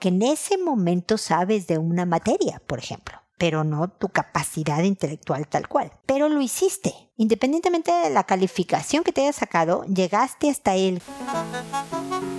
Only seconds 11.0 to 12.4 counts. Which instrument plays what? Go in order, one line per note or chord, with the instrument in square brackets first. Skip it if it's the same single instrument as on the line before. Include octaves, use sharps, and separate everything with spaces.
[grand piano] C#4
B3
[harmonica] C#4
[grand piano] E3 A3 [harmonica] E4
[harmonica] B3
C#4
[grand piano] C#3 F#3 [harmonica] E4
[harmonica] F#4
[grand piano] C#3 F#3